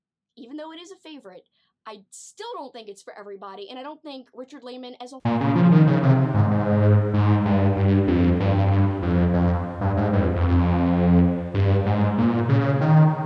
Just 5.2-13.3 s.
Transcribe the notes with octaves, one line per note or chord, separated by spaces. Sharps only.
A#2
C#3
F3
D#3
C#3
C3
G#2
G#2
G#2
G2
G2
F2
G2
F2
F2
G2
G#2
G2
F2
F2
G2
G#2
A#2
C#3
D#3